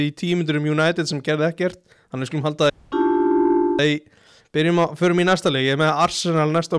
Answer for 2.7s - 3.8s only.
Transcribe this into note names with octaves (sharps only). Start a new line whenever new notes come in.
C#4 D4 E4 F4 G4 A5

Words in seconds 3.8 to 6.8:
það í byrjum að, förum í næsta leik, ég er með Arsenal næsta